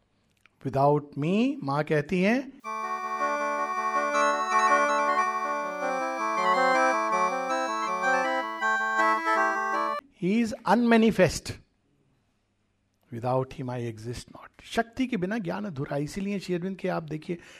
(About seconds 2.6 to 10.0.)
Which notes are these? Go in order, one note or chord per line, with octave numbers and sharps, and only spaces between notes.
A3 D6
F#4
A3
D4
A3
F#4
A3
D4
A3 E6
F#4
A3 D6
E6
D4 D6
A3 E6
D6
F#4 C6
D6
A3
D4
F#3
C4
E4
A3
F#3 C6
B5
C4 C6
E4 D6
A3
F#3 D6
C4
E4 E6
A3
C6
F#3 D6
C4 G5
A5
E4 B5
A3
A3 G5
A3
E4 E5
E4
A4
A3 G4
A3
E4 D5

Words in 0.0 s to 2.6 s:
विदाउट मी माँ कहती है